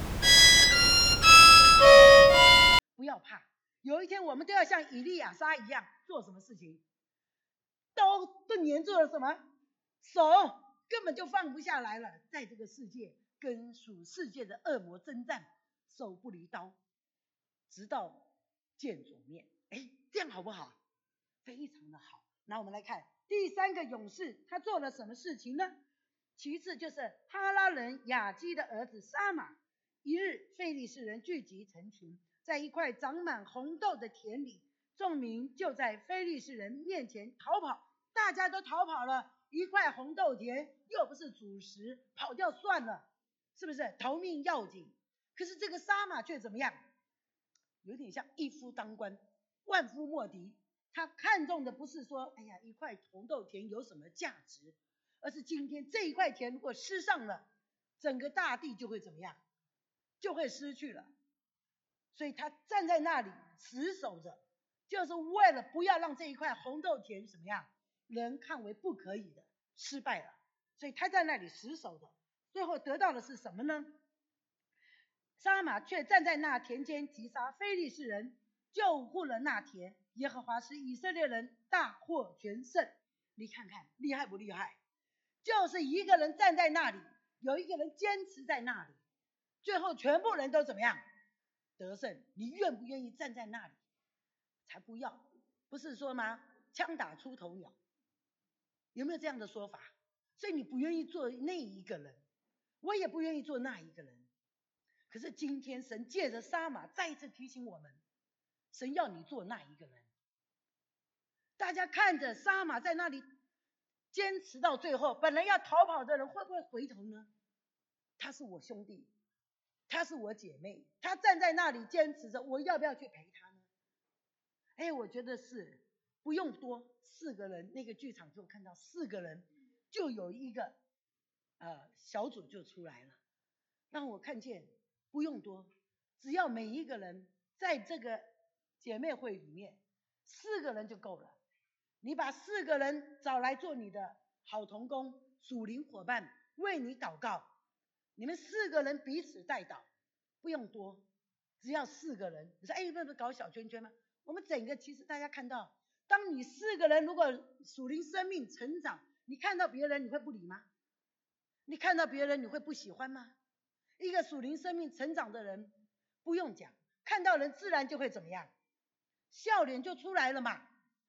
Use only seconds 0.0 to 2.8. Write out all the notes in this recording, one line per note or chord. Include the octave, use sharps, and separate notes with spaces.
G#6 B6
F6
E6 G#6
C#5 D#5
F5 B5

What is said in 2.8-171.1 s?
不要怕。有一天我们都要像以利亚撒一样做什么事情？刀都粘住了什么？手根本就放不下来了，在这个世界跟属世界的恶魔征战，手不离刀，直到见主面。哎，这样好不好？非常的好。那我们来看第三个勇士，他做了什么事情呢？其次就是哈拉人雅基的儿子沙马。一日，费利士人聚集成群，在一块长满红豆的田里，众民就在菲利士人面前逃跑，大家都逃跑了。一块红豆田又不是主食，跑掉算了，是不是？逃命要紧。可是这个沙马却怎么样？有点像一夫当关，万夫莫敌。他看中的不是说，哎呀，一块红豆田有什么价值，而是今天这一块田如果失上了，整个大地就会怎么样？就会失去了。所以他站在那里死守着，就是为了不要让这一块红豆田怎么样？人看为不可以的，失败了，所以他在那里死守着，最后得到的是什么呢？沙马却站在那田间击杀非利士人，救护了那田。耶和华使以色列人大获全胜。你看看厉害不厉害？就是一个人站在那里，有一个人坚持在那里，最后全部人都怎么样得胜？你愿不愿意站在那里？才不要！不是说吗？枪打出头鸟。有没有这样的说法？所以你不愿意做那一个人，我也不愿意做那一个人。可是今天神借着沙马再一次提醒我们，神要你做那一个人。大家看着沙马在那里坚持到最后，本来要逃跑的人会不会回头呢？他是我兄弟，他是我姐妹，他站在那里坚持着，我要不要去陪他呢？哎，我觉得是。不用多，四个人那个剧场就看到四个人，就有一个呃小组就出来了，让我看见不用多，只要每一个人在这个姐妹会里面，四个人就够了。你把四个人找来做你的好同工、属灵伙伴，为你祷告，你们四个人彼此带祷，不用多，只要四个人。你说哎，不是搞小圈圈吗？我们整个其实大家看到。当你四个人如果属灵生命成长，你看到别人你会不理吗？你看到别人你会不喜欢吗？一个属灵生命成长的人不用讲，看到人自然就会怎么样，笑脸就出来了嘛，